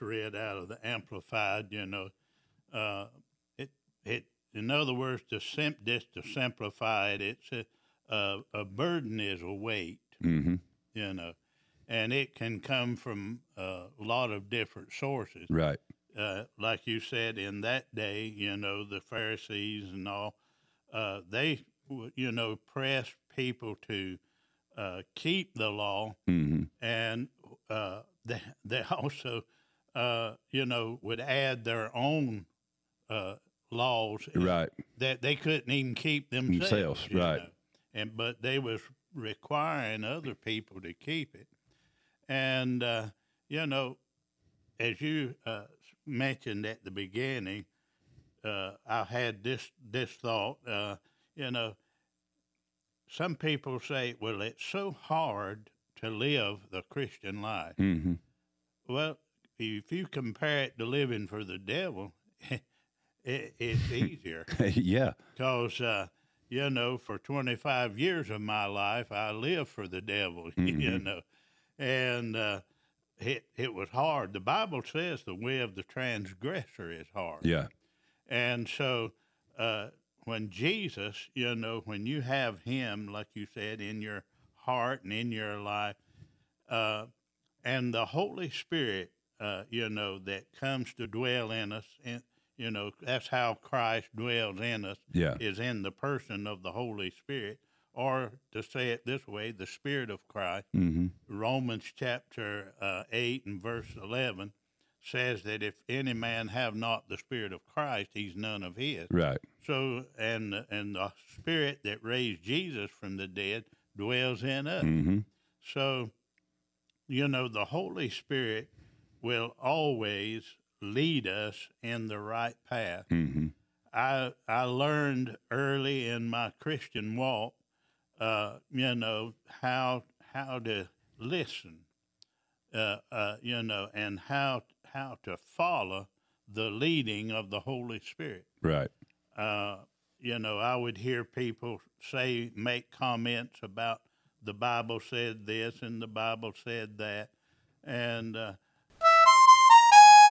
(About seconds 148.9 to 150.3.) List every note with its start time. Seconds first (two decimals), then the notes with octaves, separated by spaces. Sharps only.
149.04 E5
149.26 C6
149.47 C6
149.70 A#5
149.92 G#5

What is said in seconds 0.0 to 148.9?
read out of the Amplified. You know, uh, it it in other words, to sim- just to simplify it, it's a, a, a burden is a weight. Mm-hmm. You know, and it can come from a lot of different sources. Right. Uh, like you said, in that day, you know, the Pharisees and all, uh, they, you know, pressed people to uh, keep the law, hmm and uh, they, they also, uh, you know, would add their own uh, laws Right. that they couldn't even keep themselves. Themselves, right. know. And but they was requiring other people to keep it, and uh, you know, as you uh, mentioned at the beginning, uh, I had this this thought. Uh, you know, some people say, "Well, it's so hard to live the Christian life." hmm Well, if you compare it to living for the devil, it, it's easier. Yeah. because uh, you know for 25 years of my life i lived for the devil you know. And uh, it, it was hard. The bible says the way of the transgressor is hard. Yeah. and so uh, when jesus you know when you have him like you said in your heart and in your life uh, and the holy spirit uh, you know that comes to dwell in us and you know that's how christ dwells in us Yeah. is in the person of the Holy Spirit, or to say it this way, the Spirit of Christ. hmm Romans chapter uh, 8 and verse 11 says that if any man have not the Spirit of Christ, he's none of his. Right. So, and, and the Spirit that raised Jesus from the dead dwells in us. hmm So, you know, the Holy Spirit will always lead us in the right path. hmm I I learned early in my Christian walk, uh, you know how how to listen, uh, uh, you know, and how how to follow the leading of the Holy Spirit. Right. Uh, you know, I would hear people say make comments about the Bible said this and the Bible said that, and uh,